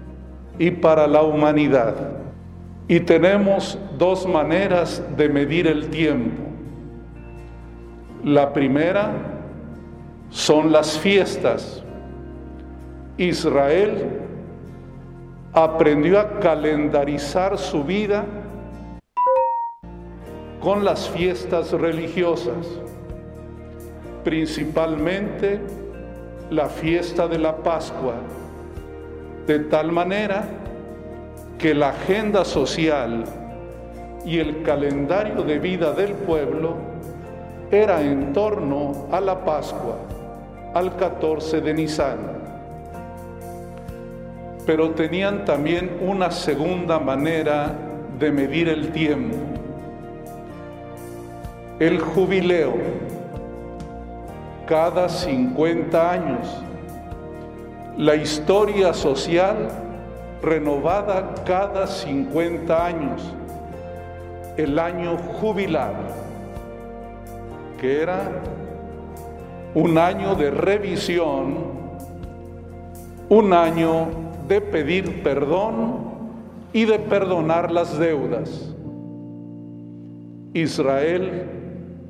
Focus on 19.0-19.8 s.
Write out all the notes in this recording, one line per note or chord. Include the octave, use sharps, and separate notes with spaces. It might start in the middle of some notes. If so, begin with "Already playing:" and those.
B5
C5
A#5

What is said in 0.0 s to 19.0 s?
y para la humanidad. Y tenemos dos maneras de medir el tiempo. La primera son las fiestas. Israel aprendió a calendarizar su vida